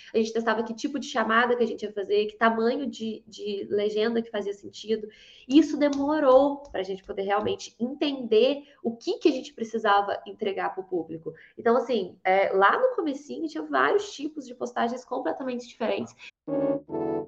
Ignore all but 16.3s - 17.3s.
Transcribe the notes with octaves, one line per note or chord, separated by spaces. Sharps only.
D2 D#3 C#4 D4 C#5
E2 G2 D3 E4 F#4 A4